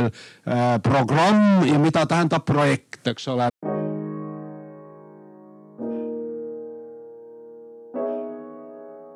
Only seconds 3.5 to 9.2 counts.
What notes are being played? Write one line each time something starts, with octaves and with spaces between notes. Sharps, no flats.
D#3 G#3 D#4 F#4 C#5
A#2 A#3 D#4
B3 D#4 G#4 C#5 E5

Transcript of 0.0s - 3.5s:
äh, programm ja mida tähendab projekt, eks ole.